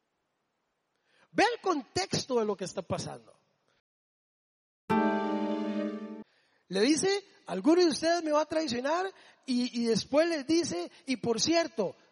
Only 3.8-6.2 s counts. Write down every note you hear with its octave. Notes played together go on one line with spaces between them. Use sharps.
G#3 A3 D#4 G4 D5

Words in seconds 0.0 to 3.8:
Ve el contexto de lo que está pasando.